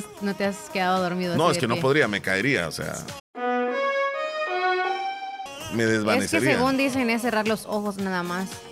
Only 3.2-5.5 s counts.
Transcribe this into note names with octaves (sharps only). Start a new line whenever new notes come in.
B3
C#5
D#5
F#4
G5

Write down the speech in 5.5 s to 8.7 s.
me desvanecería. Es que según dicen es cerrar los ojos nada más.